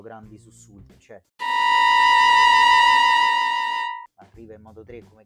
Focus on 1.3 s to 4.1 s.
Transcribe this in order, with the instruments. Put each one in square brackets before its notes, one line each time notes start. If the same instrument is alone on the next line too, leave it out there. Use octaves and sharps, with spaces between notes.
[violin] A#5 B5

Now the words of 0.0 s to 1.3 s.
grandi sussulti, cioè